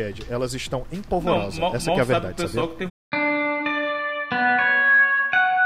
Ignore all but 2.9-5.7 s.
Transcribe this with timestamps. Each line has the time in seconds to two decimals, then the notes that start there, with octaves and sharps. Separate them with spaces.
3.13 D4
3.66 D5
4.32 B3
4.59 C#5
5.33 F#5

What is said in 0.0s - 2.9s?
Ed, elas estão Não, empolvorosas. mal, Essa mal é a sabe o verdade, pessoal sabia? que teve